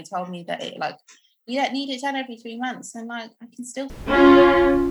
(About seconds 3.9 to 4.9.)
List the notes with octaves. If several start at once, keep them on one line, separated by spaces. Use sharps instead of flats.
C#4 F4